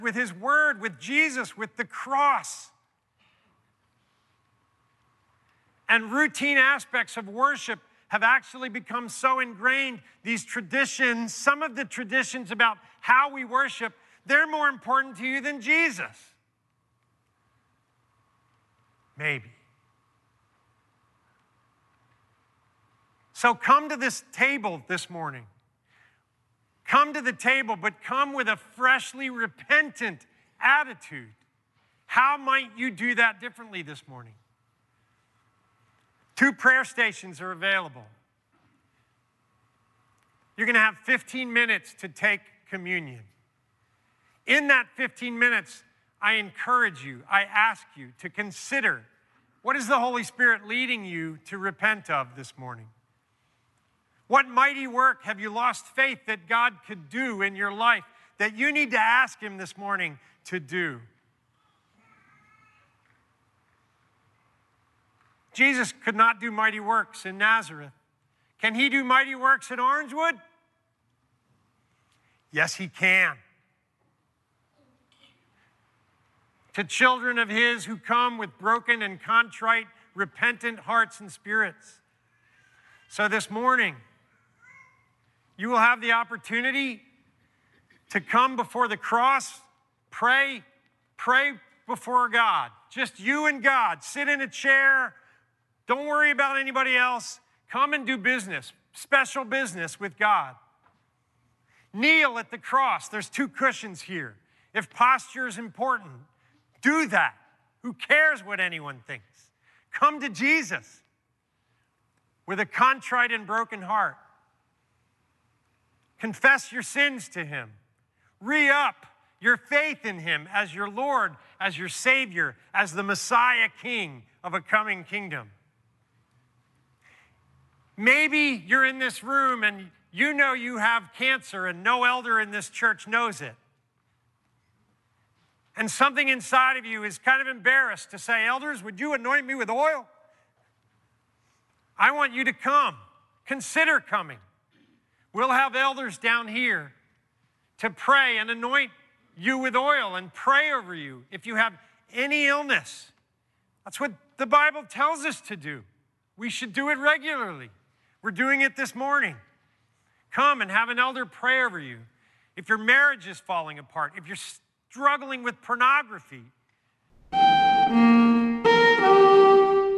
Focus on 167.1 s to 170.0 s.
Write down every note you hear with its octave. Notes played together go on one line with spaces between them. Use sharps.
G5
A#3
A#4
G4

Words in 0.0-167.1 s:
with His Word, with Jesus, with the cross, and routine aspects of worship have actually become so ingrained. These traditions, some of the traditions about how we worship, they're more important to you than Jesus. Maybe. So come to this table this morning. Come to the table, but come with a freshly repentant attitude. How might you do that differently this morning? Two prayer stations are available. You're going to have 15 minutes to take communion. In that 15 minutes, I encourage you, I ask you to consider what is the Holy Spirit leading you to repent of this morning? What mighty work have you lost faith that God could do in your life that you need to ask Him this morning to do? Jesus could not do mighty works in Nazareth. Can He do mighty works in Orangewood? Yes, He can. To children of His who come with broken and contrite, repentant hearts and spirits. So this morning, you will have the opportunity to come before the cross, pray, pray before God. Just you and God. Sit in a chair. Don't worry about anybody else. Come and do business, special business with God. Kneel at the cross. There's two cushions here. If posture is important, do that. Who cares what anyone thinks? Come to Jesus with a contrite and broken heart. Confess your sins to Him. Re up your faith in Him as your Lord, as your Savior, as the Messiah King of a coming kingdom. Maybe you're in this room and you know you have cancer, and no elder in this church knows it. And something inside of you is kind of embarrassed to say, Elders, would you anoint me with oil? I want you to come. Consider coming. We'll have elders down here to pray and anoint you with oil and pray over you if you have any illness. That's what the Bible tells us to do. We should do it regularly. We're doing it this morning. Come and have an elder pray over you. If your marriage is falling apart, if you're struggling with pornography,